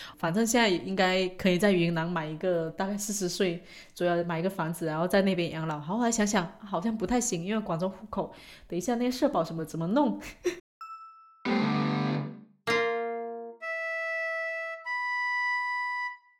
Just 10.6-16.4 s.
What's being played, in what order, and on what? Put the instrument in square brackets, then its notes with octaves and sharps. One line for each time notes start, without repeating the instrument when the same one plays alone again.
[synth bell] E6
[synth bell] G3 A3 G4 [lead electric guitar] B3 C5
[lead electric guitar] D3 B3
[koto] A#3 F4
[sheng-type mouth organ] E5
B5